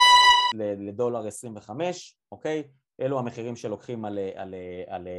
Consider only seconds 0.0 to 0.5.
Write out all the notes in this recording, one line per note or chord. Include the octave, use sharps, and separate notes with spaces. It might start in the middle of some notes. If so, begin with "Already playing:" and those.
Already playing: B5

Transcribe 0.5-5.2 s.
לדולר 25, אוקיי? אלו המחירים שלוקחים על, על, על